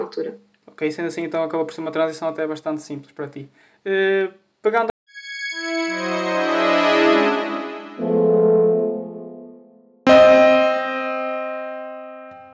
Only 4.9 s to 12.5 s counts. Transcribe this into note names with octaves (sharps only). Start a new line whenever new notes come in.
G#6 C#7
E4 C#7
F#3 C5 D#5
D4 E4 G#4 D#5 E5
G#3 C#4 F#4
F3 G#3 A3 B3
C4 D#5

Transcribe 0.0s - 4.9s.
altura. Ok, sendo assim então acabou por ser uma transição até bastante simples para ti. Uh, pegando